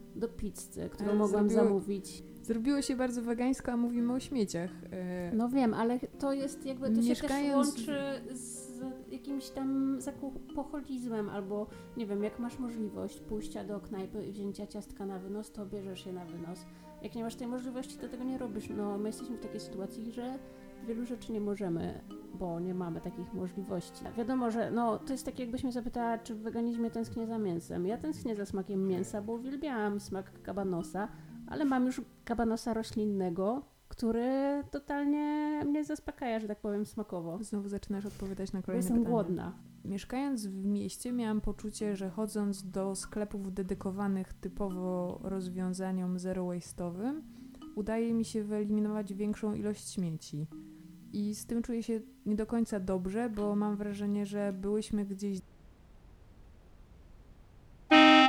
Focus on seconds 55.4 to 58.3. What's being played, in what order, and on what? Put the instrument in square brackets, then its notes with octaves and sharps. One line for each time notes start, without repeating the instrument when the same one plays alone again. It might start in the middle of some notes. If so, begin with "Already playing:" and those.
[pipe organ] C4 [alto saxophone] D#4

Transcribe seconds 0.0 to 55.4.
do pizzy, którą Ale mogłam zamówić. Zrobiło się bardzo wegańsko, a mówimy o śmieciach. E, No wiem, ale to jest jakby, to Mieszkając- się też łączy z jakimś tam zakupoholizmem, albo nie wiem, jak masz możliwość pójścia do knajpy i wzięcia ciastka na wynos, to bierzesz je na wynos. Jak nie masz tej możliwości, to tego nie robisz. No, my jesteśmy w takiej sytuacji, że wielu rzeczy nie możemy, bo nie mamy takich możliwości. Wiadomo, że no, to jest tak, jakbyś mnie zapytała, czy w weganizmie tęsknię za mięsem. Ja tęsknię za smakiem mięsa, bo uwielbiałam smak kabanosa, ale mam już kabanosa roślinnego, który totalnie mnie zaspokaja, że tak powiem, smakowo. Znowu zaczynasz odpowiadać na kolejne jestem pytania. głodna. Mieszkając w mieście miałam poczucie, że chodząc do sklepów dedykowanych typowo rozwiązaniom zero waste'owym, udaje mi się wyeliminować większą ilość śmieci. I z tym czuję się nie do końca dobrze, bo mam wrażenie, że byłyśmy gdzieś